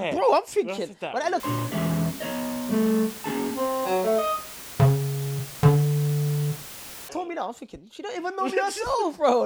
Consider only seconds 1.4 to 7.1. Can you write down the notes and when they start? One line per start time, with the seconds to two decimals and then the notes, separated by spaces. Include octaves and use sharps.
1.43 A#2 D4 C#5 C6
1.72 E2 E3 G#3 C#4 G4 E5
2.20 B3 C#5 D#5
2.69 G3 A3 A4
3.24 A#3 C#4 G#4 A5
3.56 C4
3.85 F#3
4.04 A3
4.18 D#5
4.80 C#3
5.63 D3